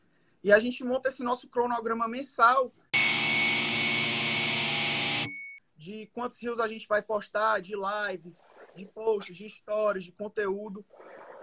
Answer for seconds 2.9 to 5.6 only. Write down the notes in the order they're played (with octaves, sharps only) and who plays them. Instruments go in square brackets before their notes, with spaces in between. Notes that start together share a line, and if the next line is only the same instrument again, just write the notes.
[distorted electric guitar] D2 A#2 [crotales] C#7